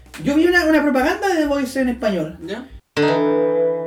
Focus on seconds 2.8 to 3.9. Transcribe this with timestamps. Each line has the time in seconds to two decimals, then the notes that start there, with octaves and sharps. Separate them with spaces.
2.97 D3
3.02 D#4
3.08 E3